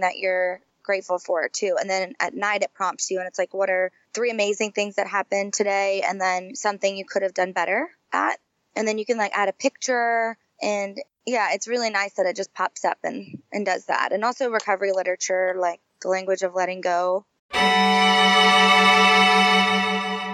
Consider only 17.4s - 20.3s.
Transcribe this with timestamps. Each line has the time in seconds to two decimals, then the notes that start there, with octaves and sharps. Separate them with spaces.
17.54 G3 A4 D5 F#5 B5